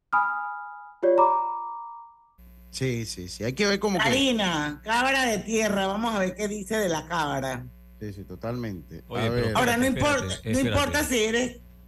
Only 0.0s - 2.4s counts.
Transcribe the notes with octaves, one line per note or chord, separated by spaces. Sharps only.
G#5 B5 D#6 F6
F4 G4 C#5 D5
A#5 B5 D6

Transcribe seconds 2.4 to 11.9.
Sí, sí, sí. Hay que ver cómo. Karina, cabra de tierra. Vamos a ver qué dice de la cabra. Sí, sí, totalmente. Ahora, no importa, no importa si eres.